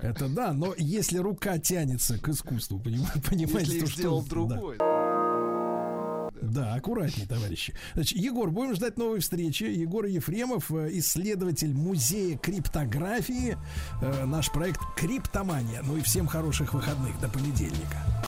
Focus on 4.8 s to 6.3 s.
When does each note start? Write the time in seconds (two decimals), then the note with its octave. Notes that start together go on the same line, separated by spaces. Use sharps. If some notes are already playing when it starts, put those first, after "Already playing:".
Already playing: F3 D#4 A#4 C#5
4.91 A#2
5.12 G#3
5.33 A#2
5.54 F3
5.75 A#2
5.97 G#3